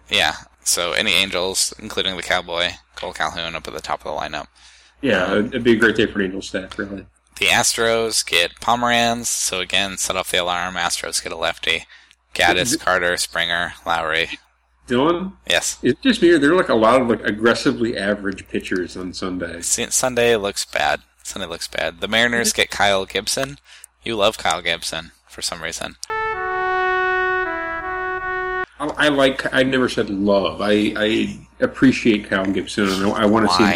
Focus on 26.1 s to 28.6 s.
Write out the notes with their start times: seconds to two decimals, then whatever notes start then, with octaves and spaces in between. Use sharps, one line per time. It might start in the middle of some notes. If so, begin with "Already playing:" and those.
Already playing: A4
26.35 F#4
27.46 E4
27.82 F#4
28.19 F#4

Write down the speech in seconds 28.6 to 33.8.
I, I like. I never said love. I, I appreciate Kyle Gibson, and I, I want to see him Why?